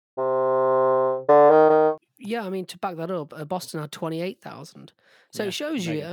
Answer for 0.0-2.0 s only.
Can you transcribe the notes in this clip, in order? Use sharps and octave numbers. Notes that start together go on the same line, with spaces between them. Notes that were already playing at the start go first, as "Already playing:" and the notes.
C3
D3
D#3
D#3